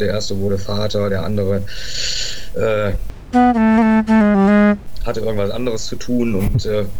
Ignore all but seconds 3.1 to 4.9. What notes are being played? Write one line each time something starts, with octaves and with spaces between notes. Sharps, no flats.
B3
A#3
A3
A#3
A3
A3
G#3
G3
G#3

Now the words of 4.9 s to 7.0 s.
hatte irgendwas anderes zu tun und äh,